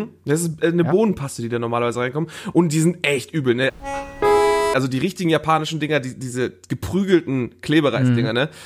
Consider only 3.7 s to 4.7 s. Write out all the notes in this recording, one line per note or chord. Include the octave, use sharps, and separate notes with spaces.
C#4
E4 G#4